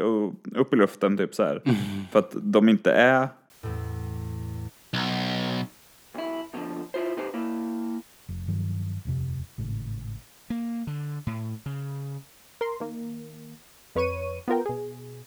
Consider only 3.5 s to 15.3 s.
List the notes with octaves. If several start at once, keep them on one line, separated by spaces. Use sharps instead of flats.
E2 A2
B1
B1 E4
F2 B2 D3 F3
E4 F4 C5
C3 D#4 G4 B4 C5
A#3 E4
F1
G2 D#3 F3 F#3
D#1 F2 C3
G#1 A2 C#3
A#3
D3
A2
C#3
A#4 C6
D#3 A#3
F2 B4 C#5 C#6 D#7
B3 F4 A#4 G5
B2 G#4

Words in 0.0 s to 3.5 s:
och upp i luften typ så här. För att de inte är,